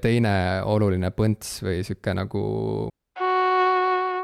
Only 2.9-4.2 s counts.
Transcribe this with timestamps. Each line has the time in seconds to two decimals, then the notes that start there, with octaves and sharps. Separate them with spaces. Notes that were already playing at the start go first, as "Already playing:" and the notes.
3.18 F#4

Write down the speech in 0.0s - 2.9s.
teine oluline põnts või sihuke nagu